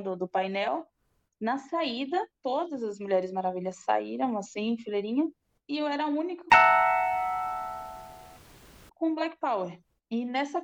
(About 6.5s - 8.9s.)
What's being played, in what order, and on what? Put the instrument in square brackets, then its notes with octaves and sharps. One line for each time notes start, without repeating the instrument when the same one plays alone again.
[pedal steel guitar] E5 F#5 A5 A#5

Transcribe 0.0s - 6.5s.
do, do painel, na saída, todas as Mulheres Maravilhas saíram, assim, em fileirinha, e eu era a única